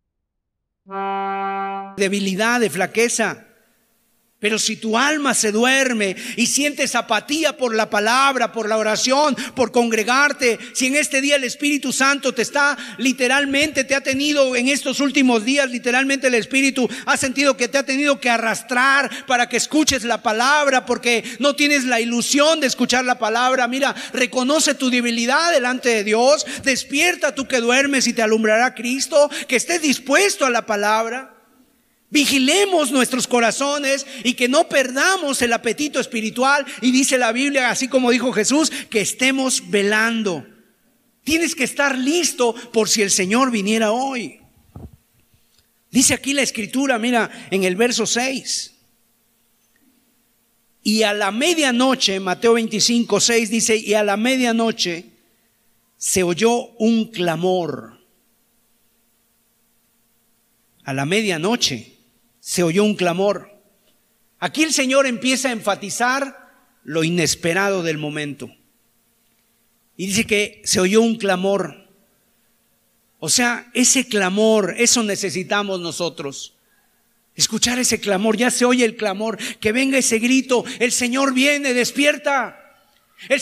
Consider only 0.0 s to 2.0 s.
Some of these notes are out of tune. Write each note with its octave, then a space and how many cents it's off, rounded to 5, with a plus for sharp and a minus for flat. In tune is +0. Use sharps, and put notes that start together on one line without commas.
G3 -5